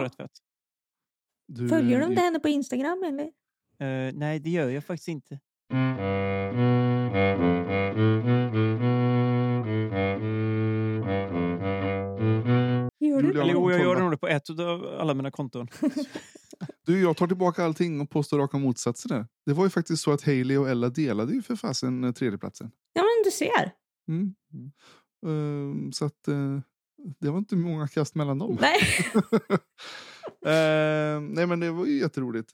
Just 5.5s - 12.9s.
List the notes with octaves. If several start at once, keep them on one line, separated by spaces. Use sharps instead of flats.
C3
G2
B2
G2
F2
G2
A2
B2
A2
B2
A2
G2
A2
G2
F2
G2
A2
B2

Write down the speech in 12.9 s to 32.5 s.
Gör du? Eller jo, jag gör nog det på ett av alla mina konton. Du, jag tar tillbaka allting och påstår raka motsatser där. Det var ju faktiskt så att Hailey och Ella delade ju för fasen eh, tredjeplatsen. Ja men du ser. Mm. Mm. Eh, så att eh, det var inte många kast mellan dem. Nej. Eh, nej men det var ju jätteroligt.